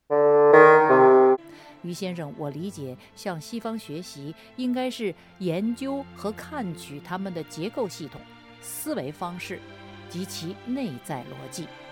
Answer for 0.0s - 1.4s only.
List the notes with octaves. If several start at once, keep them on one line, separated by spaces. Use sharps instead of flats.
D3
D#3
C3